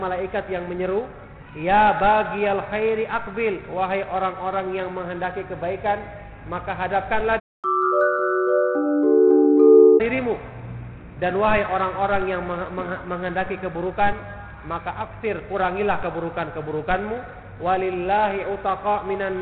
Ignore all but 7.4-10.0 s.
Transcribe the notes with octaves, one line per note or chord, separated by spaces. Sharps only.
F#4 D6 E6
D#6 F6
B4 D5
E6 F#6
F#4
B4 D5
D4
F#4 A4
D4
F#4 A4